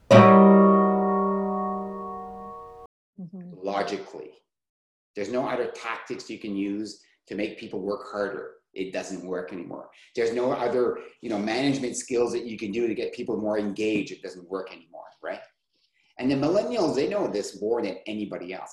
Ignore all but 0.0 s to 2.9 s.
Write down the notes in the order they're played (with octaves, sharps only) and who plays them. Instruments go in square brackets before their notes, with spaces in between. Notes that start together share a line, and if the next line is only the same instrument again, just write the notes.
[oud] G3 E4 B4 [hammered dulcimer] F#4 A#4 D#5 [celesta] C#5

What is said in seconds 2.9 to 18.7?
mm-hmm. logically. There's no other tactics you can use to make people work harder. It doesn't work anymore. There's no other, you know, management skills that you can do to get people more engaged. It doesn't work anymore, right? And the millennials, they know this more than anybody else.